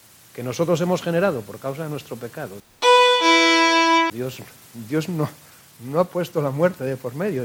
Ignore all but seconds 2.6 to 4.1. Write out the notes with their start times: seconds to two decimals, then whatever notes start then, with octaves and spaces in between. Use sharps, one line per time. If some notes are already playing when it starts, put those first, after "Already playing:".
2.82 B4
3.22 E4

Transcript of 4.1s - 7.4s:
Dios, Dios no, no ha puesto la muerte de por medio.